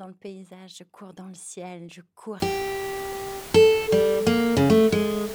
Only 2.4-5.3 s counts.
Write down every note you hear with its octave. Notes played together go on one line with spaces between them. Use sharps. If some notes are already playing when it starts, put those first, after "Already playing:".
G4
A4
G3
A#3
C#3
A3
G#3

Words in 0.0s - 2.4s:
dans le paysage, je cours dans le ciel, je cours